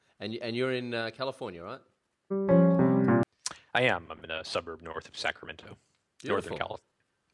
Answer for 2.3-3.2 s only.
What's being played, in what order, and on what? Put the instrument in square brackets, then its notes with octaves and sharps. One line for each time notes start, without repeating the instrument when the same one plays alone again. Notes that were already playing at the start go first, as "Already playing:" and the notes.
Already playing: [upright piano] G3
[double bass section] F3 [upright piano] C#4
[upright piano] C3 [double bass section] G3
[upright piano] A#2